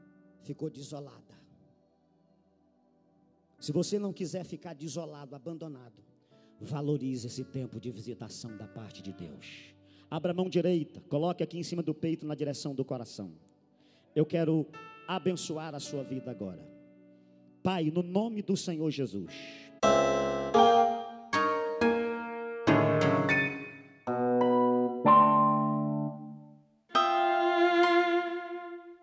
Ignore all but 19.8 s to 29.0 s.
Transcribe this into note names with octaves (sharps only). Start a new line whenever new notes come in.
C#2 C4 E5
A#3 G#4 A#4 G5
D#4 A#4 C#5
A#3 G#5
A2 D3 D#3 G#3 A3
C#3 F#3
A6 C#7 D#7
B2
B5
D3 A3 D5 G5 A5 C6
F4 E5 G5 D#6
C6